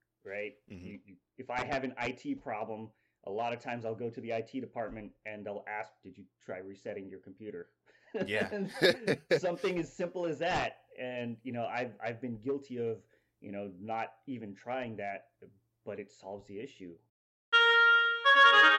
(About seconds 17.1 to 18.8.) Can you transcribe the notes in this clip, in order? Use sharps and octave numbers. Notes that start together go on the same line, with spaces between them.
A#4
C#5
C#5
A#4
G#4
D#4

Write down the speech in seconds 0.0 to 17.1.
right? Mhm. You, you, if I have an IT problem, a lot of times I'll go to the IT department and they'll ask, "Did you try resetting your computer?" Yeah. something as simple as that. And you know, I've I've been guilty of you know not even trying that, but it solves the issue.